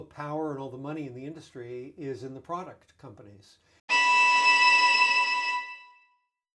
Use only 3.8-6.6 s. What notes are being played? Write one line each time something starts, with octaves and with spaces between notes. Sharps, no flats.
B5 E7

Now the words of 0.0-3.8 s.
power and all the money in the industry is in the product companies.